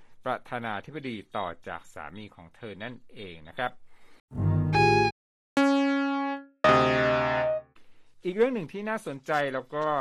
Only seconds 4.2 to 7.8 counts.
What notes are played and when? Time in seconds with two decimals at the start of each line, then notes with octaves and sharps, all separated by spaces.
4.32 G1 D#3
4.73 A1 F4 G4 G#4 G#5
5.57 C#4
6.64 D2 C3 D#5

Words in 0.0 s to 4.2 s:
ประธานาธิบดีต่อจากสามีของเธอนั่นเองนะครับ